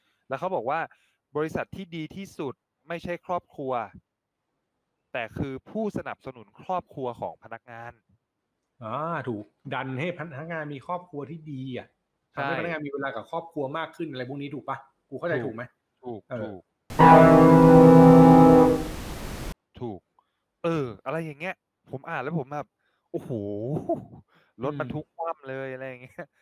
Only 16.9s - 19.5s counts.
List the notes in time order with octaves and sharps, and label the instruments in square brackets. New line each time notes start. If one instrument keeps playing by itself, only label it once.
[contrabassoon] C3 [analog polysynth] D#3 E3